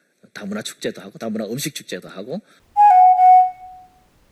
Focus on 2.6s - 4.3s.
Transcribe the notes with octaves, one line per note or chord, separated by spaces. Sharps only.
G#5
F#5
F#5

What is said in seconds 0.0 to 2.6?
다문화 축제도 하고 다문화 음식 축제도 하고